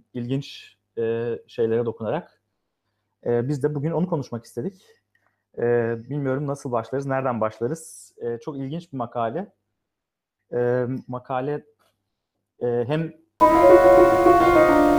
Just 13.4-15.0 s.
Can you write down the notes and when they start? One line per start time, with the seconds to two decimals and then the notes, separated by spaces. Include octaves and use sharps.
13.41 D#4 B5
13.49 E4
13.55 F4
13.62 C#5
13.69 F#4
13.84 F4 C#5
13.97 F#4
14.04 C#5
14.12 F4
14.25 F#4 F5
14.40 F4
14.47 C5
14.55 D#4
14.68 D4 A#5